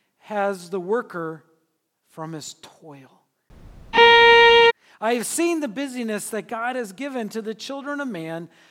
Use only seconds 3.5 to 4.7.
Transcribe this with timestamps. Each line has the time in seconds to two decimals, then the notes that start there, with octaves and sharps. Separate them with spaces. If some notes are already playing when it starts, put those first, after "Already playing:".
3.95 A#4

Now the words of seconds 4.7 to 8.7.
I have seen the busyness that God has given to the children of man